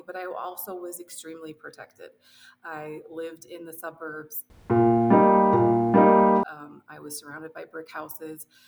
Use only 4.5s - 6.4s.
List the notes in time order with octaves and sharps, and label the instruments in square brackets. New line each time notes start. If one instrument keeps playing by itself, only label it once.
[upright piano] A#2
G3 A#3 D#4
A#2
G3 A#3 D#4